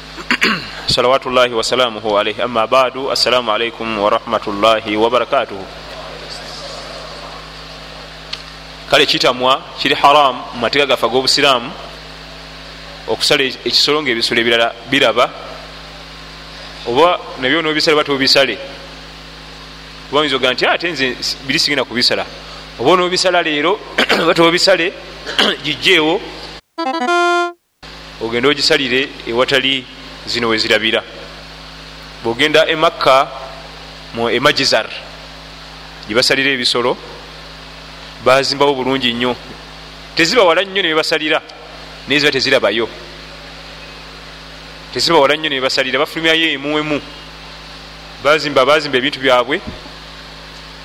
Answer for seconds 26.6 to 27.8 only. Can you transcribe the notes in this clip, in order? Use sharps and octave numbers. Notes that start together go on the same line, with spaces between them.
E4
C4
E4
B3
F4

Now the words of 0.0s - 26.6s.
salawatullahi wasalamuhu alaihi amma badu. Assalamu alaikum warahmatullahi wabarakatuhu kale kitamwa kiri haram mu mateeka gaffe ag'obusiraamu okusala ekisolo nga ebisolo ebirala biraba. Oba nabyo nobisale oba tobisale. Oba oyinza oga nti ate nze biri sigenda kubisala. Oba onobisala leero oba tobisale gijjeewo